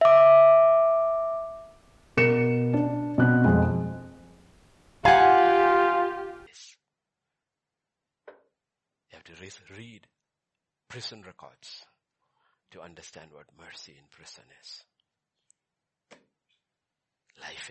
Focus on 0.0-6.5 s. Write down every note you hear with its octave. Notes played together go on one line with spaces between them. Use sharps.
E5 D6
B2 A#4 C#7 E7
D4
B2 C4 F#6
F2 G#3
F4 G4 F5 F#5 G#5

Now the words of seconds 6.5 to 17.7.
is. You have to read prison records to understand what mercy in prison is. Life